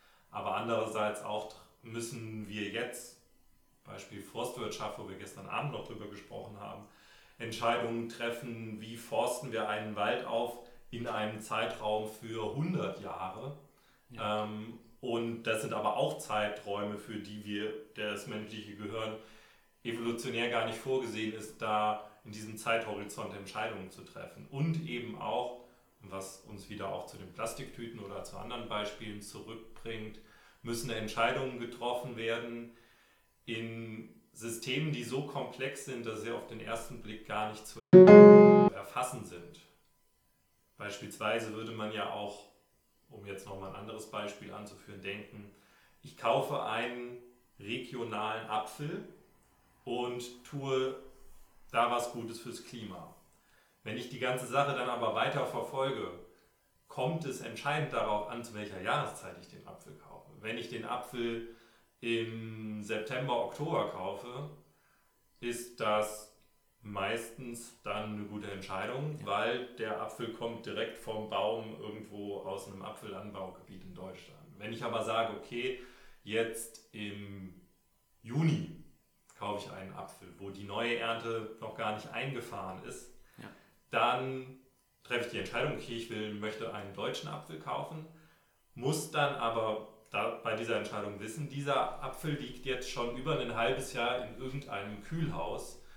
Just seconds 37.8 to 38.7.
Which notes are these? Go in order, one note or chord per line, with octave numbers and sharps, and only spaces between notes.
F#3
G#3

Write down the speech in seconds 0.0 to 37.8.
Aber andererseits auch müssen wir jetzt Beispiel Forstwirtschaft, wo wir gestern Abend noch drüber gesprochen haben, Entscheidungen treffen, wie forsten wir einen Wald auf in einem Zeitraum für 100 Jahre. Ja. Ähm, und das sind aber auch Zeiträume, für die wir, das menschliche Gehirn evolutionär gar nicht vorgesehen ist, da in diesem Zeithorizont Entscheidungen zu treffen. Und eben auch, was uns wieder auch zu den Plastiktüten oder zu anderen Beispielen zurückbringt, müssen Entscheidungen getroffen werden, in Systemen, die so komplex sind, dass sie auf den ersten Blick gar nicht zu